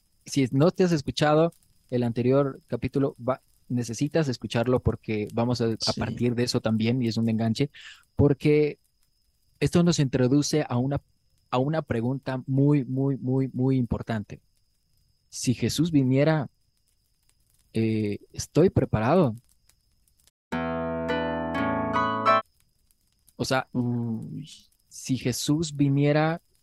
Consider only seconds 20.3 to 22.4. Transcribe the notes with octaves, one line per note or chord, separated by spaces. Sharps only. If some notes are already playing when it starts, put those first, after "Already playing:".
E2
D4 B4
A2 C#4
B5 C#6 D#6 F#6
D5 E5 G5 C6 C#6 E6